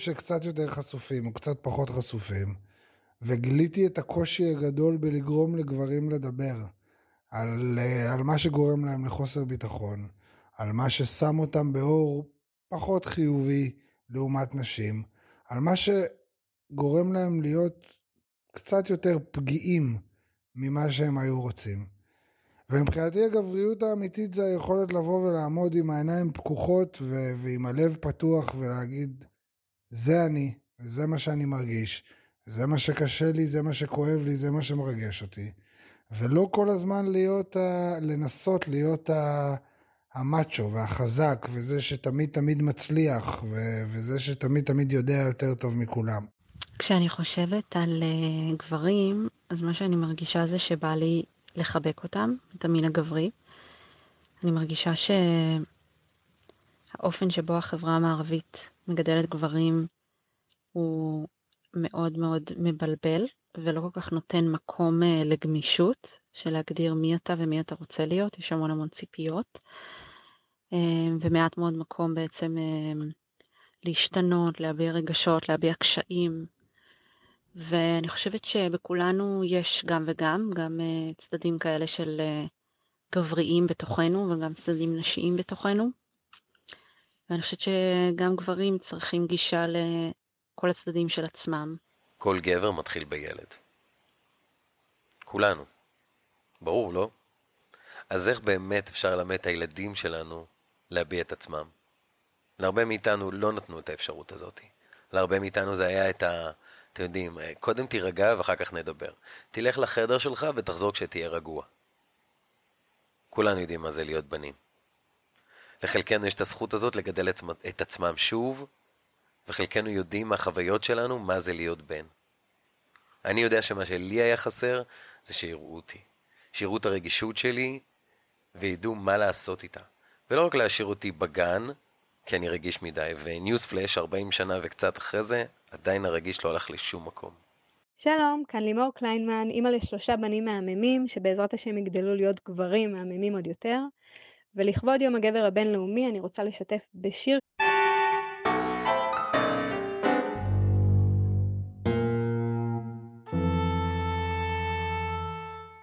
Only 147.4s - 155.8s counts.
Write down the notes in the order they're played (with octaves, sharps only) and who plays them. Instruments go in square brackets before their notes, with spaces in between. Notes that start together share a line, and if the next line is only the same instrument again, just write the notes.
[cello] F#4 G4 [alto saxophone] A5
[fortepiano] B1 F#4 A4 C#6 D6
C5 E5 G5 A5 B5
D#6 E6
B1 A#2 C#3 D5 D#5 C6
G4
G#3 B3 C4 D4 F#4 G#4
[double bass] G1
[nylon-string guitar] A#2
[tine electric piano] F2 E3 [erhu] A4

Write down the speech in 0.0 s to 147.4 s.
שקצת יותר חשופים או קצת פחות חשופים, וגיליתי את הקושי הגדול בלגרום לגברים לדבר על, אה, על מה שגורם להם לחוסר ביטחון, על מה ששם אותם באור פחות חיובי לעומת נשים, על מה שגורם להם להיות קצת יותר פגיעים ממה שהם היו רוצים. ומבחינתי הגבריות האמיתית זה היכולת לבוא ולעמוד עם העיניים פקוחות ו- ועם הלב פתוח ולהגיד, זה אני, וזה מה שאני מרגיש, זה מה שקשה לי, זה מה שכואב לי, זה מה שמרגש אותי. ולא כל הזמן להיות, ה- לנסות להיות ה- המאצ'ו והחזק, וזה שתמיד תמיד מצליח, ו- וזה שתמיד תמיד יודע יותר טוב מכולם. כשאני חושבת על uh, גברים, אז מה שאני מרגישה זה שבא לי לחבק אותם, את המין הגברי. אני מרגישה שהאופן שבו החברה המערבית מגדלת גברים הוא מאוד מאוד מבלבל ולא כל כך נותן מקום אה, לגמישות של להגדיר מי אתה ומי אתה רוצה להיות, יש המון המון ציפיות. ומעט מאוד מקום בעצם להשתנות, להביע רגשות, להביע קשיים. ואני חושבת שבכולנו יש גם וגם, גם צדדים כאלה של גבריים בתוכנו וגם צדדים נשיים בתוכנו. ואני חושבת שגם גברים צריכים גישה לכל הצדדים של עצמם. כל גבר מתחיל בילד. כולנו. ברור, לא? אז איך באמת אפשר ללמד את הילדים שלנו להביע את עצמם? להרבה מאיתנו לא נתנו את האפשרות הזאת. להרבה מאיתנו זה היה את ה... אתם יודעים, קודם תירגע ואחר כך נדבר. תלך לחדר שלך ותחזור כשתהיה רגוע. כולנו יודעים מה זה להיות בנים. לחלקנו יש את הזכות הזאת לגדל את עצמם שוב, וחלקנו יודעים מהחוויות שלנו מה זה להיות בן. אני יודע שמה שלי היה חסר זה שיראו אותי. שיראו את הרגישות שלי וידעו מה לעשות איתה. ולא רק להשאיר אותי בגן, כי אני רגיש מדי, וניוס פלאש 40 שנה וקצת אחרי זה, עדיין הרגיש לא הלך לשום מקום. שלום, כאן לימור קליינמן, אימא לשלושה בנים מהממים, שבעזרת השם יגדלו להיות גברים מהממים עוד יותר. ולכבוד יום הגבר הבינלאומי אני רוצה לשתף בשיר